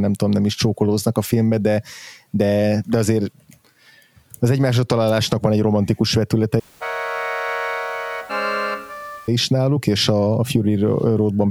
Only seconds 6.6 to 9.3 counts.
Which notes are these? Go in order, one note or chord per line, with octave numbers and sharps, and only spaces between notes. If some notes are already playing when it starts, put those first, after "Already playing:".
A#4 C#5 D#5 E5 F#5
G#3 C#4 C5 D5 E6 F6
D5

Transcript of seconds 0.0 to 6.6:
nem tudom, nem is csókolóznak a filmbe, de, de, de azért az egymásra találásnak van egy romantikus vetülete